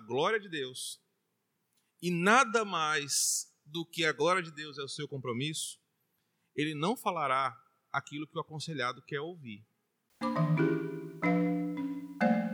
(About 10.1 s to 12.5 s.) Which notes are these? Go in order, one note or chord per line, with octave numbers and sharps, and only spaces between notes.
A#3 D4 C5 B5 D6
D#3 E3 E5
C#4 E4 F4 G4 G#4
F3 D4 B4 F5
C#4
F3 G3 A3 A#3 C5 D5